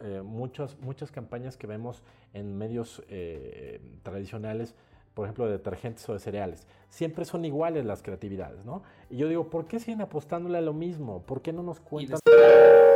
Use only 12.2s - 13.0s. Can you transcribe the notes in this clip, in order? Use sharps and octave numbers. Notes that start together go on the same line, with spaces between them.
A#4
D5
G#4
G5
C#5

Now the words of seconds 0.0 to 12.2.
eh, muchas, muchas campañas que vemos en medios tradicionales por ejemplo, de detergentes o de cereales. Siempre son iguales las creatividades, ¿no? Y yo digo, ¿por qué siguen apostándole a lo mismo? ¿Por qué no nos cuentan...